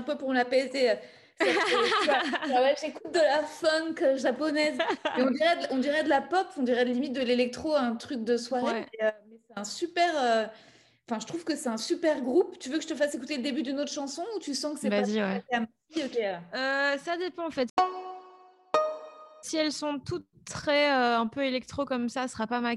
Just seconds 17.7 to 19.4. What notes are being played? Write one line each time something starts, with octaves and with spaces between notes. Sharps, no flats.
F#4
D#5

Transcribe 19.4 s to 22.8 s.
Si elles sont toutes très euh, un peu électro comme ça, ce sera pas ma